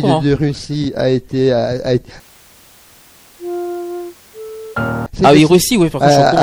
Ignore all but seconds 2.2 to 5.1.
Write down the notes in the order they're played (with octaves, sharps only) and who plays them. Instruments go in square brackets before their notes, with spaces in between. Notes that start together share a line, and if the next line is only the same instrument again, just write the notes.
[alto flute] F4
A4
[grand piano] D#1 A#2 F6 [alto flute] C#5